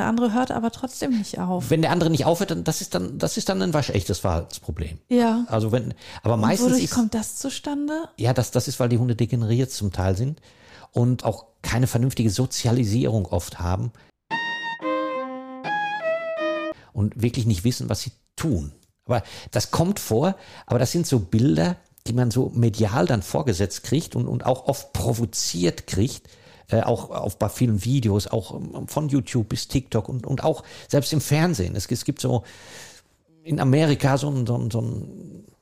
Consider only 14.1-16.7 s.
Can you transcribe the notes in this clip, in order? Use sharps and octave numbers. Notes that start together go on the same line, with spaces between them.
A#5
D#4 C5
C4
G#5
E5
E4 D#5